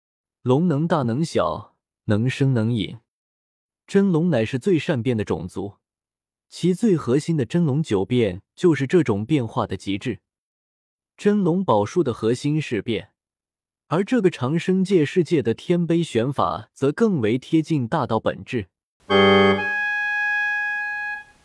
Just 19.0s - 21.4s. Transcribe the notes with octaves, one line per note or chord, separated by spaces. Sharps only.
G2 G3 G#4 C#6 G6
G#5